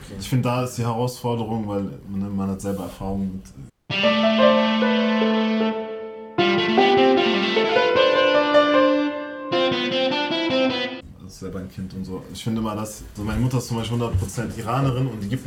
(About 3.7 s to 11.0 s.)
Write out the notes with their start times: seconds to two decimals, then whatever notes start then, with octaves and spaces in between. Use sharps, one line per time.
3.91 G3
4.03 A3 D5
4.23 E5
4.38 C5
4.42 D5
4.82 B4
5.21 A4
5.60 A4
6.38 G3 F4
6.58 A3
6.68 A3
6.77 B3 G4
6.97 C4
7.17 G3 F4
7.26 A3
7.34 G3
7.43 A3
7.56 A4
7.65 E4
7.69 F4
7.76 B4
7.96 D4 C5
8.15 C5
8.34 D5
8.54 D5
8.74 C5
9.52 C4 F4
9.72 B3
9.91 C4
10.11 D4
10.31 E4
10.50 C4
10.70 B3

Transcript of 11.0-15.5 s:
ist selber ein Kind und so. Ich finde mal, dass so meine Mutter ist zum Beispiel 100% Iranerin und die gibt